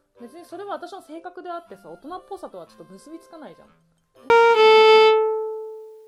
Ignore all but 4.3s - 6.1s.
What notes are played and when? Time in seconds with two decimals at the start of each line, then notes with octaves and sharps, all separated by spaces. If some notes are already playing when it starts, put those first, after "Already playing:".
Already playing: A#4
4.56 A4